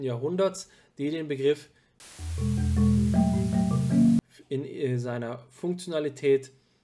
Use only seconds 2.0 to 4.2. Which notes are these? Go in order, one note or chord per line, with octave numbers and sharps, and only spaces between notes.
E2
B2 G#3
E2
B2 G#3
A2
F#3 A3
A2
F#3 A3
C3
D#3 F#3 A#3 C#4